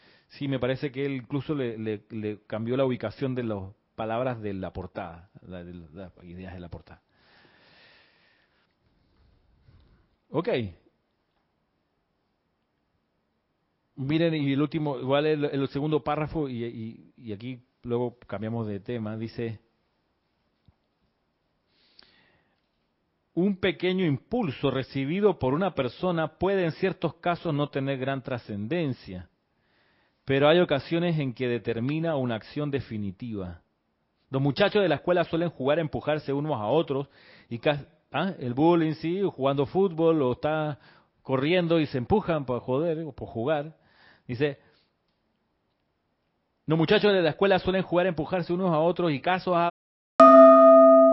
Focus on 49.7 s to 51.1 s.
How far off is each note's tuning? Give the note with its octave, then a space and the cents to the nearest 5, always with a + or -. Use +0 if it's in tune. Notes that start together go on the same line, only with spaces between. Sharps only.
C4 +20 E5 +0 D#6 -10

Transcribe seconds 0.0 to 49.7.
Sí, me parece que él incluso le, cambió la ubicación de las palabras de la portada, las ideas de la portada. Ok, Miren, y el último, igual el, segundo párrafo, y, aquí luego cambiamos de tema, dice, un pequeño impulso recibido por una persona puede en ciertos casos no tener gran trascendencia, pero hay ocasiones en que determina una acción definitiva. Los muchachos de la escuela suelen jugar a empujarse unos a otros y ¿ah? el bullying sí, jugando fútbol o está corriendo y se empujan para joder o por jugar. Dice, los muchachos de la escuela suelen jugar a empujarse unos a otros y casos ha